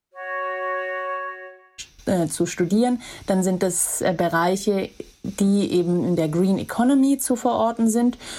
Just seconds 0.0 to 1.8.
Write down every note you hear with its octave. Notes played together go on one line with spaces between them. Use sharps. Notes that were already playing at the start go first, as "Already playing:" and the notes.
F#4 C#5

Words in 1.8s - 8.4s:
äh, zu studieren, dann sind das äh, Bereiche, die eben in der Green Economy zu verorten sind.